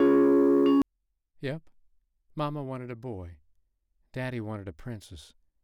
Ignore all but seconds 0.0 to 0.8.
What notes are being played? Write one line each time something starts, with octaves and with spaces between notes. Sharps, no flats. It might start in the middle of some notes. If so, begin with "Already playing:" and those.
Already playing: C#4 F4 G#4 C#5
C#4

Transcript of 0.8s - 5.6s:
Yep. Mama wanted a boy. Daddy wanted a princess.